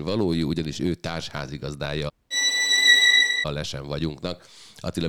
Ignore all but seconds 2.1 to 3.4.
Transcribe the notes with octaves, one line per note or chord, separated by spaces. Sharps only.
B6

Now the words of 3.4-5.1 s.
a Lesen vagyunknak. Attila,